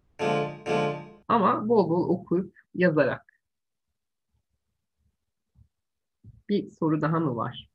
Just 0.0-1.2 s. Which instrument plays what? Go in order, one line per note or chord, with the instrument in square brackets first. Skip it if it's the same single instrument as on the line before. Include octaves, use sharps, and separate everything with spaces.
[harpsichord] D3 F3 G#3
D3 F3 G#3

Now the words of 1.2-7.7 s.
Ama bol bol okuyup yazarak. Bir soru daha mı var?